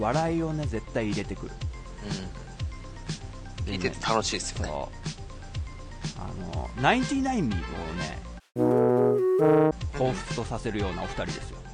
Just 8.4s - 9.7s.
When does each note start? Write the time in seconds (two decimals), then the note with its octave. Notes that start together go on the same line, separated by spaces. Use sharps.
8.57 B2 D#4
8.71 G#4
8.78 A4
8.90 F#4
8.98 G#4
9.19 F#4
9.39 D#3 A4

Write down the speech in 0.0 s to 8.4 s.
笑いをね絶対入れてくる。うん。てて楽しいですよね。あのナインティナインミーをね